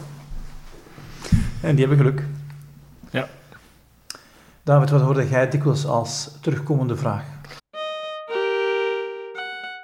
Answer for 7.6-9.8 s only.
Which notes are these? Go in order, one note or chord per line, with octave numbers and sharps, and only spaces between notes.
D#5
G4 A#4
F#5